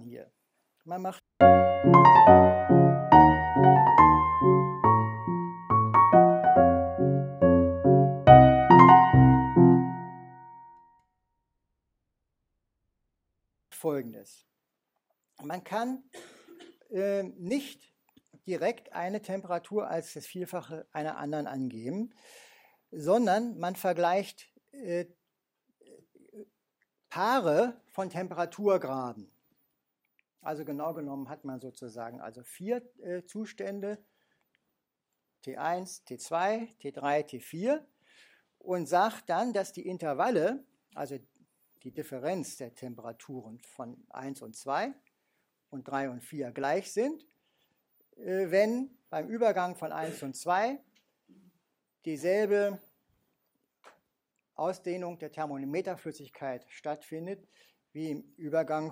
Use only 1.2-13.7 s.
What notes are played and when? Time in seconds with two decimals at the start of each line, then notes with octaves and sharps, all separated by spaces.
1.41 F#2 C#5 F5
1.84 C#3 F3
1.94 C6
2.05 A#5
2.15 A5
2.27 F#2 D#5 F#5
2.69 C#3 F3
3.12 D#2 F#5 A#5
3.56 C#3 F#3
3.64 F#5
3.76 A5
3.87 A#5
3.98 D#2 A5 C6
4.41 C#3 F#3
4.84 A2 A#5 C#6
5.27 F3
5.70 A2 C#6
5.94 A#5 C#6
6.12 F3 D#5 F#5
6.44 F#5
6.55 F2 C#5 F5
6.98 C#3 F#3
7.42 F2 C#5
7.84 C#3 F#3
8.27 C2 D#5 F#5
8.70 C3 F3 A#5
8.79 C6
8.88 F#5 A#5
9.13 C2
9.56 C3 F3